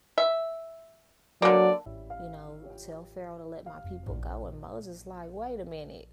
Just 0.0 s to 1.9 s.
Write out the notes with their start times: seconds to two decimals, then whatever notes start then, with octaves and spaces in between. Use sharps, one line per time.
0.18 E5
1.42 D3 F#3 A#3 D5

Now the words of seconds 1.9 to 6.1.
You know, tell Pharaoh to let my people go. And Moses, like, wait a minute.